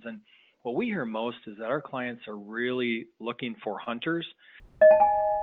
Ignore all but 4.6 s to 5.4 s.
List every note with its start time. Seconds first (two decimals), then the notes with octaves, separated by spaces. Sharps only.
4.81 D#5
4.91 A5
5.00 G#5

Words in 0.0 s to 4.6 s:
And what we hear most is that our clients are really looking for hunters,